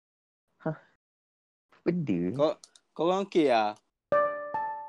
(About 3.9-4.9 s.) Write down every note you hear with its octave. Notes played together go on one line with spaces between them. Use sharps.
D5
A5